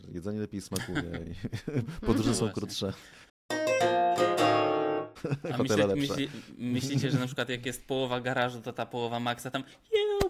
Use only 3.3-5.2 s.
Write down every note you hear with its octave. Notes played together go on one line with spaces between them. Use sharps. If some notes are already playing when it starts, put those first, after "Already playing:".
D#4
C5
F3 A#3
G#2 F3 G#3
D2 A2 D#3 C#4 C#5 F5